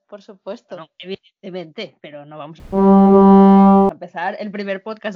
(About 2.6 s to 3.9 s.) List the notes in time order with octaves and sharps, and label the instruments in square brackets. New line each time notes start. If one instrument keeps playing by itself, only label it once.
[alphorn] G3
G3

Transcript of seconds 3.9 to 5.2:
a empezar el primer podcast